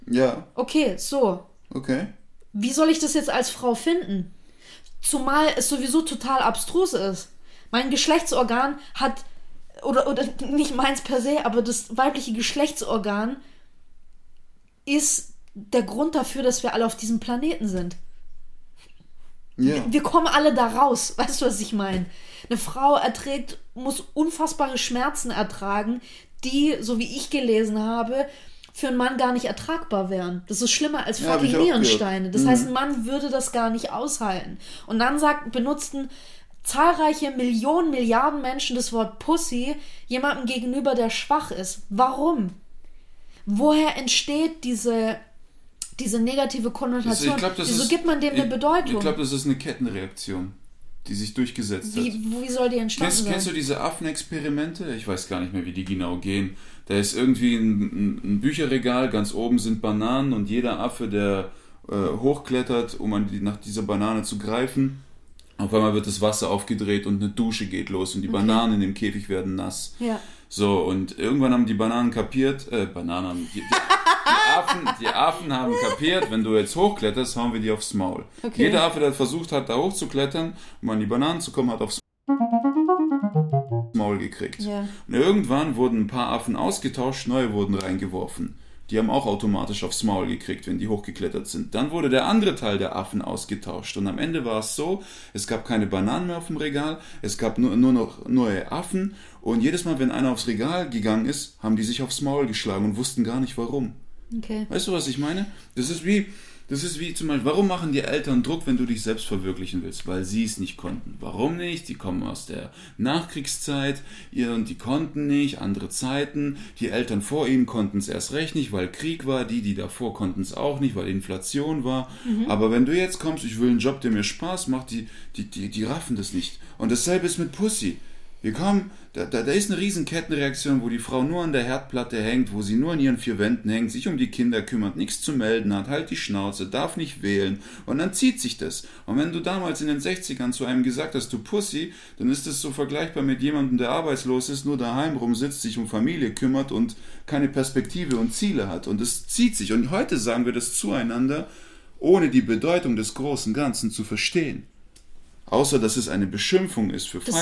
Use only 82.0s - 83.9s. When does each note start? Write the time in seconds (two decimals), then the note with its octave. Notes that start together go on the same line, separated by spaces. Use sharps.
82.29 C#4
82.40 A#3
82.52 A#3
82.64 C#4
82.76 D#4
82.88 F#4
82.99 D#4
83.11 C#4
83.23 G#3
83.35 D#3
83.53 C#3
83.71 A#2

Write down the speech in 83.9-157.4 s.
Maul gekriegt. Ja. Und irgendwann wurden ein paar Affen ausgetauscht, neue wurden reingeworfen. Die haben auch automatisch aufs Maul gekriegt, wenn die hochgeklettert sind. Dann wurde der andere Teil der Affen ausgetauscht. Und am Ende war es so, es gab keine Bananen mehr auf dem Regal, es gab nur, nur noch neue Affen. Und jedes Mal, wenn einer aufs Regal gegangen ist, haben die sich aufs Maul geschlagen und wussten gar nicht warum. Okay. Weißt du, was ich meine? Das ist wie, das ist wie zum Beispiel, warum machen die Eltern Druck, wenn du dich selbst verwirklichen willst? Weil sie es nicht konnten. Warum nicht? Die kommen aus der Nachkriegszeit ihr, und die konnten nicht, andere Zeiten. Die Eltern vor ihnen konnten es erst recht nicht, weil Krieg war. Die, die davor konnten es auch nicht, weil Inflation war. Mhm. Aber wenn du jetzt kommst, ich will einen Job, der mir Spaß macht, die, die, die, die raffen das nicht. Und dasselbe ist mit Pussy. Wir kommen, da, da, da ist eine riesen Kettenreaktion, wo die Frau nur an der Herdplatte hängt, wo sie nur an ihren vier Wänden hängt, sich um die Kinder kümmert, nichts zu melden hat, halt die Schnauze, darf nicht wählen und dann zieht sich das. Und wenn du damals in den 60ern zu einem gesagt hast, du Pussy, dann ist das so vergleichbar mit jemandem, der arbeitslos ist, nur daheim rumsitzt, sich um Familie kümmert und keine Perspektive und Ziele hat. Und es zieht sich. Und heute sagen wir das zueinander, ohne die Bedeutung des großen Ganzen zu verstehen. Außer, dass es eine Beschimpfung ist für Feiglinge.